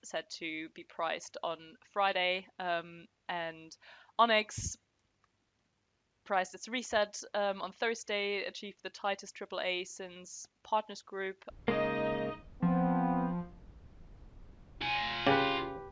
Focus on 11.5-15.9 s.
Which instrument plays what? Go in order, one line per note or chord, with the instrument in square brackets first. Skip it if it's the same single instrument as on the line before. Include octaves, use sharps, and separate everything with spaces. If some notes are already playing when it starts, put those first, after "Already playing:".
[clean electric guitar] C#3 G#3 A#3 [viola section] D#4 D#5
[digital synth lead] F3 [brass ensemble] B3 C4
[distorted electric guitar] F4 G#5
[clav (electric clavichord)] C#3 [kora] G4 B4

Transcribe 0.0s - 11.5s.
set to be priced on Friday. Um, and Onex priced its reset um, on Thursday, achieved the tightest AAA since Partners Group